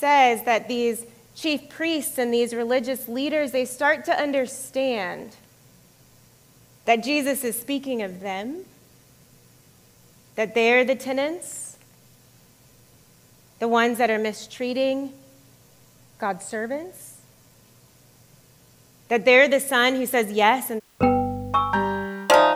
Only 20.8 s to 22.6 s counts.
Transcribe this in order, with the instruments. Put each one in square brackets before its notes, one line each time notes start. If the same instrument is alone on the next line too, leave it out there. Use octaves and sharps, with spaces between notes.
[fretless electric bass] G1 B3 [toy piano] A#4 B4 G5
[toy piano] G#5 C#6 E6
[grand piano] G3 A#5 G6
[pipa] F3 D#4 [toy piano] D5 G#5 D#6 [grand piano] E5 A5 F6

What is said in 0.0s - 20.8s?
says that these chief priests and these religious leaders, they start to understand that Jesus is speaking of them, that they're the tenants, the ones that are mistreating God's servants, that they're the son who says yes and